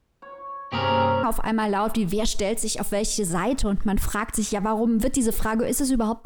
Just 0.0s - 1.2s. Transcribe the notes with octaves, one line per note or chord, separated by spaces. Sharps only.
C#5
G2 C3 A#3 C4 C#4 G4 G#4 A#4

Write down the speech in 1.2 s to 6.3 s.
auf einmal laut, wie wer stellt sich auf welche Seite und man fragt sich, ja, warum wird diese Frage, ist es überhaupt